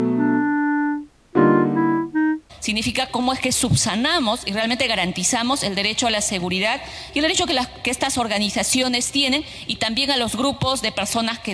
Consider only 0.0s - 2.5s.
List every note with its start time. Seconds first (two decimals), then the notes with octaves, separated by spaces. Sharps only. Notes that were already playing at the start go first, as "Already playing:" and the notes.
Already playing: B2 F#3 A3
0.17 D4
1.35 D3 G3 A#3 D#4 F4
1.75 E4
2.14 D#4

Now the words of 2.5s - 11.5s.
significa cómo es que subsanamos y realmente garantizamos el derecho a la seguridad y el derecho que, estas organizaciones tienen y también a los grupos de personas que